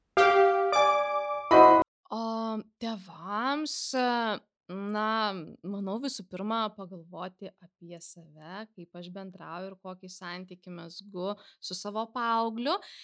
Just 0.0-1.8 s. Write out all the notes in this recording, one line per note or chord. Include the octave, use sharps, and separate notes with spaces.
G4 F5
D5 G#5 D6
E4 F#4 C5 D#5 B5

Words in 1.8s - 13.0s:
O tėvams, na, manau visų pirma pagalvoti apie save, kaip aš bendrauju ir kokį santykį mesgu su savo paaugliu